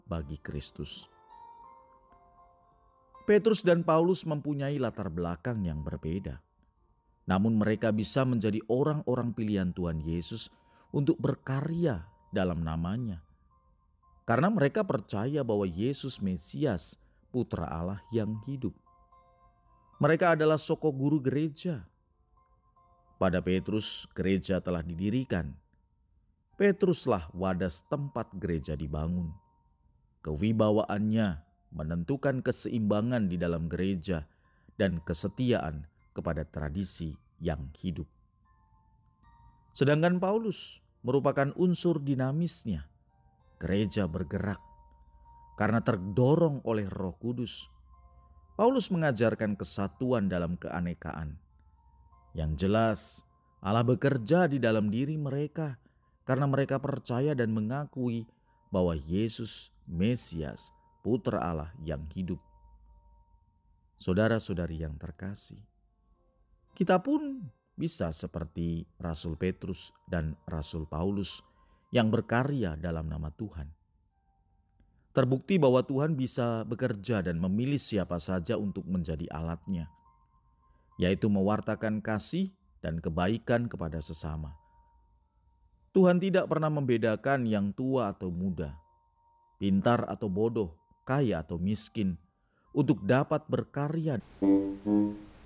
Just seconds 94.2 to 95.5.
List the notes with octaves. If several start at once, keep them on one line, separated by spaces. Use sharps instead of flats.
G2
G#2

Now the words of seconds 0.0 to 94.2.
bagi Kristus. Petrus dan Paulus mempunyai latar belakang yang berbeda. Namun mereka bisa menjadi orang-orang pilihan Tuhan Yesus untuk berkarya dalam namanya. Karena mereka percaya bahwa Yesus Mesias, Putra Allah yang hidup. Mereka adalah soko guru gereja. Pada Petrus, gereja telah didirikan. Petruslah wadas tempat gereja dibangun. Kewibawaannya menentukan keseimbangan di dalam gereja dan kesetiaan kepada tradisi yang hidup. Sedangkan Paulus merupakan unsur dinamisnya. Gereja bergerak karena terdorong oleh Roh Kudus. Paulus mengajarkan kesatuan dalam keanekaan. Yang jelas, Allah bekerja di dalam diri mereka karena mereka percaya dan mengakui bahwa Yesus Mesias, Putra Allah yang hidup. Saudara-saudari yang terkasih, kita pun bisa seperti Rasul Petrus dan Rasul Paulus yang berkarya dalam nama Tuhan. Terbukti bahwa Tuhan bisa bekerja dan memilih siapa saja untuk menjadi alatnya, yaitu mewartakan kasih dan kebaikan kepada sesama. Tuhan tidak pernah membedakan yang tua atau muda, pintar atau bodoh, kaya atau miskin, untuk dapat berkarya